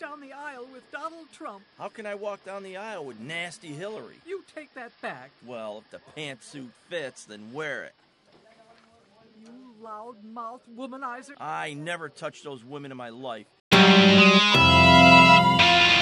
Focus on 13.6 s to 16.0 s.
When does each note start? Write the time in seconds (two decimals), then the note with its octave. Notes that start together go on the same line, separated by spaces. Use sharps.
13.73 C#2 G#2 F#3 G3
14.18 G#3
14.54 C2 F2 E5 F5 B5
15.60 A2 F4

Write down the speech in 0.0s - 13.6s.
down the aisle with Donald Trump? How can I walk down the aisle with nasty Hillary? You take that back, Well, if the pantsuit fits, then wear it. you loud-mouthed womanizer. I never touched those women in my life,